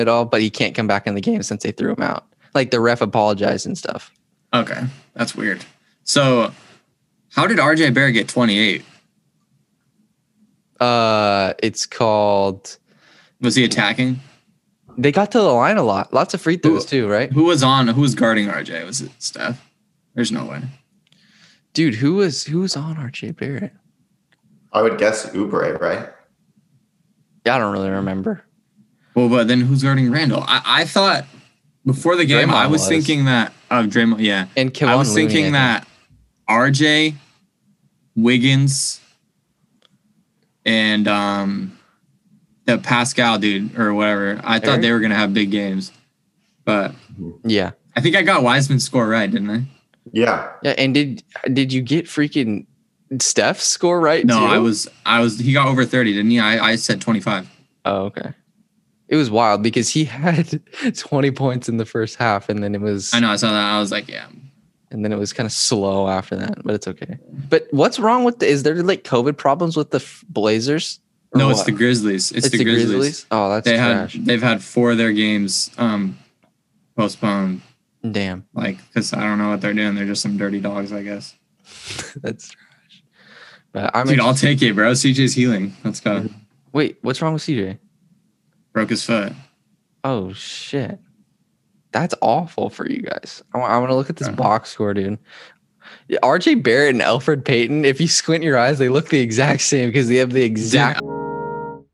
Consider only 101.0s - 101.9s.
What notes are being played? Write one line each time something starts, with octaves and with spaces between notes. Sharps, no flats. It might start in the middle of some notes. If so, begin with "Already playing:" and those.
Already playing: D#2 C#3 G#3 C#4 G#4
A#4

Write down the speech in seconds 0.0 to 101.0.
at all. But he can't come back in the game since they threw him out. Like the ref apologized and stuff. okay, that's weird. So, how did RJ Barrett get 28? Uh, it's called. Was he attacking? They got to the line a lot. Lots of free throws too, right? Who was on? Who was guarding RJ? Was it Steph? There's no way. Dude, who was who was on RJ Barrett? I would guess Oubre, right? Yeah, I don't really remember. Well, but then who's guarding Randall? I, I thought before the game, I was, was. thinking that of Draymond. Yeah, And Kevon I was Looney, thinking think. that RJ, Wiggins, and um, the Paschall dude or whatever. I thought they were gonna have big games, but Yeah. I think I got Wiseman's score right, didn't I? Yeah. Yeah, and did did you get freaking Steph's score right? No, too? I was. I was. He got over thirty, didn't he? I, I said twenty five. Oh, okay. It was wild because he had 20 points in the first half, and then it was I know. I saw that. I was like, yeah. and then it was kind of slow after that, but it's okay. But what's wrong with the, is there like COVID problems with the Blazers? No, it's the Grizzlies. It's, the, Grizzlies. Oh, that's They trash. had. They've had four of their games um postponed. Damn, Like, because I don't know what they're doing. They're just some dirty dogs, I guess. that's trash. But I'm Dude, I'll take it, bro. CJ's healing. Let's go. wait. What's wrong with CJ? Broke his foot. Oh shit, that's awful for you guys. I want to look at this Uh-huh. box score, dude. RJ Barrett and Elfrid Payton. If you squint your eyes, they look the exact same because they have the exact